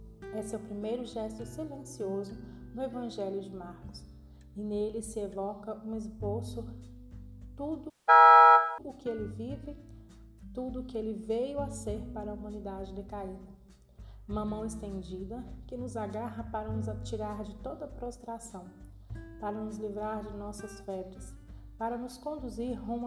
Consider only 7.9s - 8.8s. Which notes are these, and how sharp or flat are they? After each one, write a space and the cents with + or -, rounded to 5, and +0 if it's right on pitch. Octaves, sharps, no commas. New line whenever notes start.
A#4 +35 E5 -5 G#5 -25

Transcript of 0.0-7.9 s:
Esse é o primeiro gesto silencioso no Evangelho de Marcos, e nele se evoca um esboço tudo